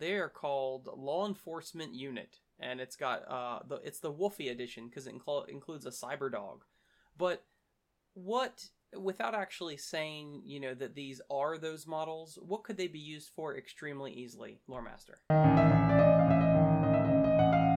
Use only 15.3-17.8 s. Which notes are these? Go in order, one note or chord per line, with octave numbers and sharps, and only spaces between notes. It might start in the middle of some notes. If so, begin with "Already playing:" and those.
Already playing: D#3 D#5
A1
E5
A1
D5
A1 D#5
F5
A1 E5
D#5
D#3
A1 D#5
E5
D#5
A1
D#5
A1 F#5
F5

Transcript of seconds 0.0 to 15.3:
They are called Law Enforcement Unit, and it's got uh the it's the Wolfie edition because it inclu- includes a cyber dog. But what without actually saying you know that these are those models, what could they be used for extremely easily, Lore Master?